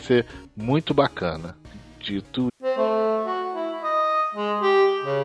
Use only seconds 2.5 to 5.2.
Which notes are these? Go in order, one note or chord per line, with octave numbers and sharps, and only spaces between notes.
C4
A3
F#4
E4
D#5
G#3
G4
C#3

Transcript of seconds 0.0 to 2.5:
ser muito bacana. Dito